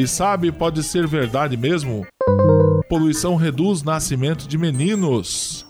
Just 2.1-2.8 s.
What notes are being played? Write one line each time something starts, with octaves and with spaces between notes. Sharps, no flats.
C5
G2 B4
C5
D#3 A#4
B4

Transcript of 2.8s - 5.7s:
Poluição reduz nascimento de meninos.